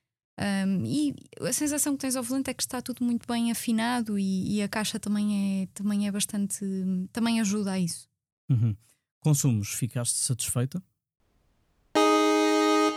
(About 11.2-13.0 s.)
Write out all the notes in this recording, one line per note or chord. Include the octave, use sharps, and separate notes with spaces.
D#4 G#4 D#5